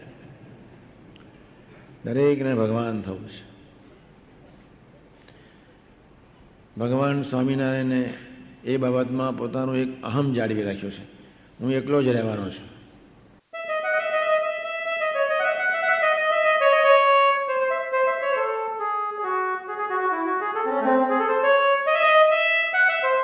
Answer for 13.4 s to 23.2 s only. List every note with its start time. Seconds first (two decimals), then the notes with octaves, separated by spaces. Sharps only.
13.54 E5
13.69 D#5
13.84 F#5
13.93 D#5
13.99 E5
14.12 D#5
14.21 E5
14.28 D#5
14.42 E5
14.64 E5
14.86 E5
15.00 D#5
15.15 C#5
15.30 D#5
15.40 F#5
15.44 E5
15.59 F#5
15.73 E5
15.82 F#5
15.87 E5
16.02 D#5
16.17 D#5
16.31 E5
16.44 D#5
16.61 C#5
16.72 D#5
16.84 C#5
17.48 C5
17.60 C5
17.71 E5
17.92 C5
18.07 E5
18.22 C#5
18.31 C5
18.36 A4
18.79 G#4
19.18 G#4
19.23 F#4
19.68 G#4
19.78 G#4
19.90 F#4
20.01 F#4
20.11 E4
20.26 F#4
20.41 G#4
20.55 A4
20.65 C4
20.70 C#4
20.80 A3
20.85 C4
20.99 C4
21.09 G#4
21.19 A4
21.28 C5
21.43 C#5
21.87 D#5
21.95 E5
22.02 D#5
22.31 E5
22.73 F#5
22.89 E5
23.03 C5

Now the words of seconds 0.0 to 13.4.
દરેકને ભગવાન થવું છે. ભગવાન સ્વામિનારાયણે એ બાબતમાં પોતાનું એક અહમ જાળવી રાખ્યું છે. હું એકલો જ રહેવાનો છું.